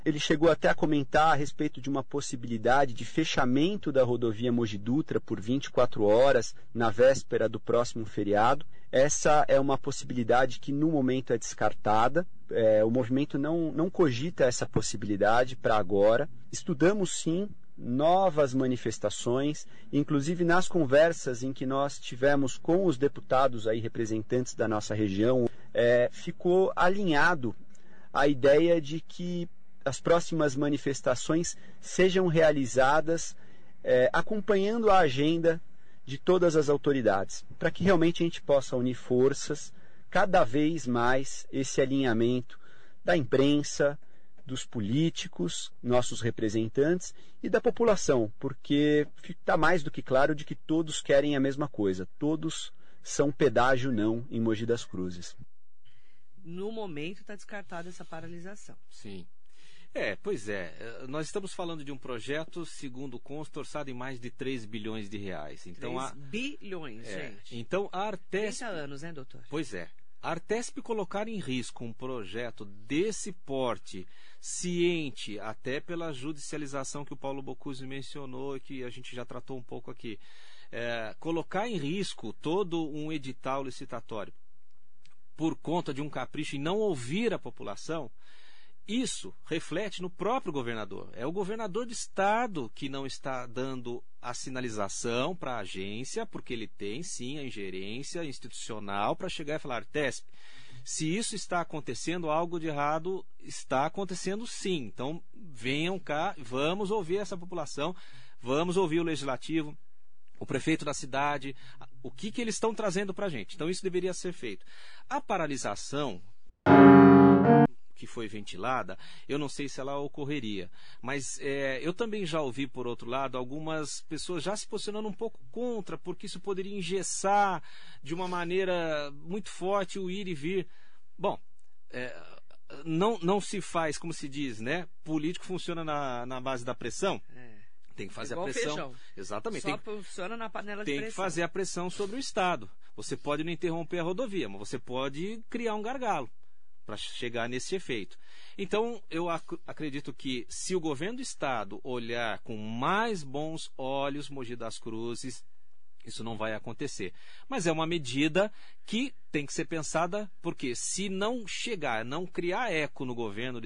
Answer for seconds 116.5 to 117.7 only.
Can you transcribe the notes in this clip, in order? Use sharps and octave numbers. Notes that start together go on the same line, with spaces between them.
F#2 C#3 G3
D3 A#3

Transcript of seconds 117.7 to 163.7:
que foi ventilada, eu não sei se ela ocorreria. Mas é, eu também já ouvi, por outro lado, algumas pessoas já se posicionando um pouco contra, porque isso poderia engessar de uma maneira muito forte o ir e vir. Bom, é, não, não se faz, como se diz, né? Político funciona na, na base da pressão. É. Tem que fazer Igual a pressão. Feijão. Exatamente. Só tem, funciona na panela de tem pressão. que fazer a pressão sobre o Estado. Você pode não interromper a rodovia, mas você pode criar um gargalo para chegar nesse efeito. Então, eu ac acredito que se o governo do estado olhar com mais bons olhos Mogi das Cruzes, isso não vai acontecer. Mas é uma medida que tem que ser pensada, porque se não chegar, não criar eco no governo do